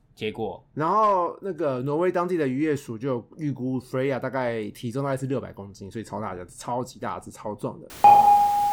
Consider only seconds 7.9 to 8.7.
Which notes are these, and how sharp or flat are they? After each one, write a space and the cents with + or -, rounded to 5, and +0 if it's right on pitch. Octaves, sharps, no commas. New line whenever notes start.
G#5 -25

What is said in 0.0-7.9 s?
结果，然后那个挪威当地的渔业署就预估 Freya 大概体重大概是六百公斤，所以超大的，超级大只，超壮的。